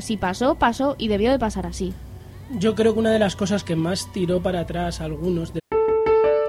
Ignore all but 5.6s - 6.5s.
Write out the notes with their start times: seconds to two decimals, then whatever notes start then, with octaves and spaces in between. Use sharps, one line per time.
5.72 A4
5.88 A4
6.06 A4
6.24 D5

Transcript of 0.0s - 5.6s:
Si pasó, pasó y debió de pasar así. Yo creo que una de las cosas que más tiró para atrás a algunos de